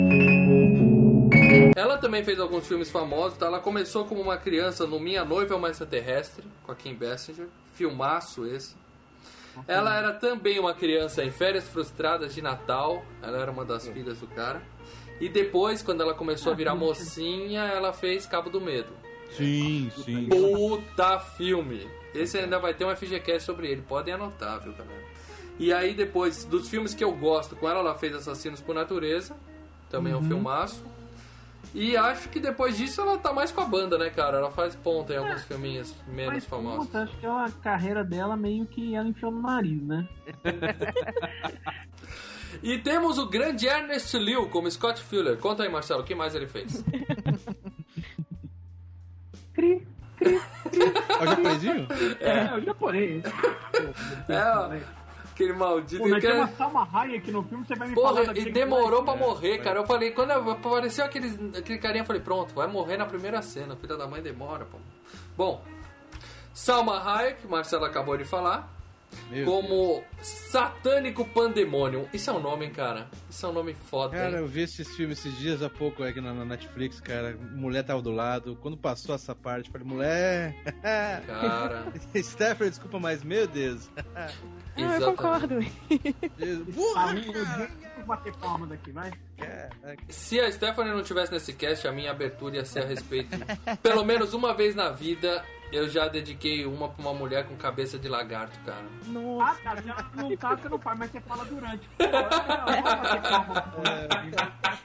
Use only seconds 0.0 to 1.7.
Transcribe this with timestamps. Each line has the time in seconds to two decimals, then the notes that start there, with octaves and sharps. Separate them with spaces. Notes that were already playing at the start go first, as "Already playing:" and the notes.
Already playing: F#2 E7
0.10 C#3 G#3 D#7
0.20 E7
0.28 F#2 D#7
0.45 C#3 G#3
0.63 C#2
0.80 B2 A3
0.97 C#2
1.15 B2 A3
1.32 D#2 C#7
1.42 D#7
1.49 C#3 G#3 C#7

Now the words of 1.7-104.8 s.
Ela também fez alguns filmes famosos, tá? Ela começou como uma criança no Minha Noiva é uma Extraterrestre, com a Kim Basinger. Filmaço esse. Ela era também uma criança em Férias Frustradas de Natal. Ela era uma das filhas do cara. E depois, quando ela começou a virar mocinha, ela fez Cabo do Medo. Sim, sim. Puta filme! Esse ainda vai ter um FGCast sobre ele, podem anotar, viu, galera? E aí, depois dos filmes que eu gosto com ela, ela fez Assassinos por Natureza, também é um filmaço. E acho que depois disso ela tá mais com a banda, né, cara? Ela faz ponta em alguns filminhos menos famosos. puta, acho que a carreira dela meio que ela enfiou no nariz, né? E temos o grande Ernest Liu como Scott Fuller. Conta aí, Marcelo, o que mais ele fez? Cri, cri. É o japonesinho? É, o japonês. É, ó, aquele maldito. Pô, mas que tem é- uma Salma Hayek no filme, você vai me falar Porra, daquele e demorou pra morrer, cara. Eu falei, quando apareceu aquele, aquele carinha, eu falei, pronto, vai morrer na primeira cena. Filha da mãe demora, pô. Bom, Salma Hayek, Marcelo acabou de falar, Meu como Satânico Pandemônio. Isso é um nome, cara? Isso é um nome foda, Cara, hein? eu vi esses filmes esses dias há pouco aqui na, na Netflix, cara. Mulher tava do lado. Quando passou essa parte, eu falei, mulher. Cara, Stephanie, desculpa, mas meu Deus. Ah, eu concordo. Deus. Porra, um, cara. Vou bater palma daqui, vai. Se a Stephanie não tivesse nesse cast, a minha abertura ia ser a respeito. Pelo menos uma vez na vida, eu já dediquei uma pra uma mulher com cabeça de lagarto, cara. Ah, tá, já não você não faz, mas você fala durante. Palma.